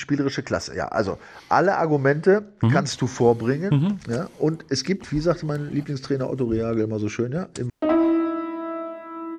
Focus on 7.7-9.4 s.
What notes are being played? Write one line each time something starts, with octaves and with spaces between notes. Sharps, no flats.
D#4
E4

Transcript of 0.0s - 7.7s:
spielerische Klasse. Ja, also alle Argumente mhm. kannst du vorbringen. Mhm. Ja, und es gibt, wie sagte mein Lieblingstrainer Otto Reagel immer so schön, ja, im